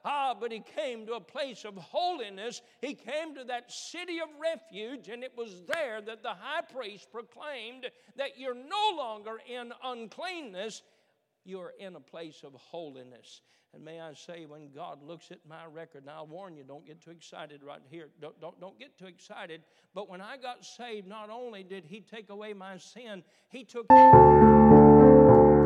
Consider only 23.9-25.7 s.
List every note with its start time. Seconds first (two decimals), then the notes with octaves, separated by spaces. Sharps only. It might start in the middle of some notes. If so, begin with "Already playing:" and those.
Already playing: C4 A5
24.13 D2
24.41 A3
24.71 D3
25.00 C4
25.29 D2